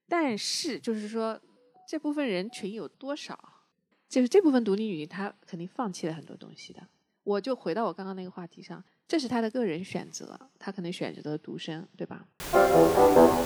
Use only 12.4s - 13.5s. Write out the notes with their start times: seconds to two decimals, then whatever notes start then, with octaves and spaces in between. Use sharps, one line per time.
12.53 G3 C4 F4
12.74 E2
12.94 B2 G3 B3 D4
13.15 E2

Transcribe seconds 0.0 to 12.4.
但是就是说，这部分人群有多少？就是这部分独立女性，她肯定放弃了很多东西的。我就回到我刚刚那个话题上，这是她的个人选择，她可能选择的独身，对吧？